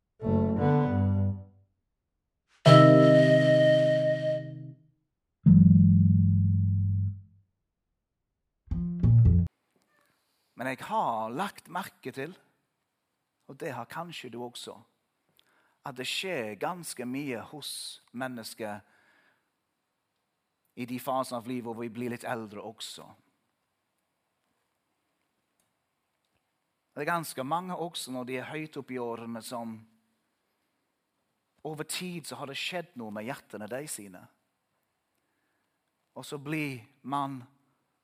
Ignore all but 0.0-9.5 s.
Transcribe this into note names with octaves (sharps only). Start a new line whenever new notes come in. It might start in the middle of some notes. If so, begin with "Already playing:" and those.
F#1 A3
D3 B3
G2
C3 D#3 D#5 E5
G1 E3 F#3 G#3
F3
A#2
F2